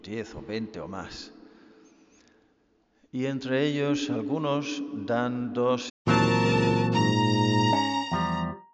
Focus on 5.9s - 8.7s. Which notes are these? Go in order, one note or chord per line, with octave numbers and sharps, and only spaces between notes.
D#2 A#2 E3 F#3 C4 A#4 A5
C#2
G#2 A#5
C#4
E2 F3 G3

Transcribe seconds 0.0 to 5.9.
diez o veinte o más. Y entre ellos algunos dan dos